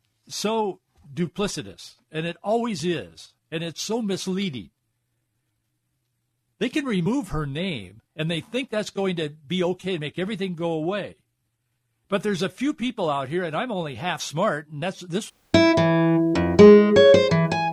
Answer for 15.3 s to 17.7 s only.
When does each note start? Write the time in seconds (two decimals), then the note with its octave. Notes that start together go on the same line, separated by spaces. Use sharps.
15.54 E4
15.77 E3
16.35 F2
16.59 G#3
16.96 C#5
17.14 C5
17.31 E3
17.51 G#5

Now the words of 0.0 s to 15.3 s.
so duplicitous, and it always is, and it's so misleading. They can remove her name, and they think that's going to be okay, make everything go away. But there's a few people out here, and I'm only half smart, and that's this